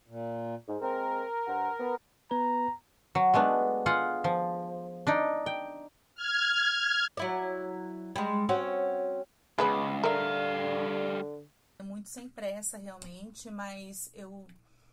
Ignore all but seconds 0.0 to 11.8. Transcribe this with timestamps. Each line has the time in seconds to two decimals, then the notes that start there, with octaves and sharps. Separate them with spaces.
0.08 A#2
0.68 G#2
0.81 G#3 A#3 C4 A#4
1.47 G2 C5 F#5
1.79 B3
2.31 B3 B4 A#5
3.15 F#3
3.34 G#3 A3 B3 D4
3.86 F4 G#4 F5 F#5
4.24 F3
5.07 D4 D#4 D5
5.46 G5
6.15 F6 G#6
7.17 F#3 E4 D5
8.16 G3 G#3
8.49 C4 C#4 F#4
9.58 C#2 G#2 G#3 B3 B4
10.04 D3 G3 A#4 E5 F5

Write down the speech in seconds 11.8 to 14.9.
Muito sem pressa, realmente, mas eu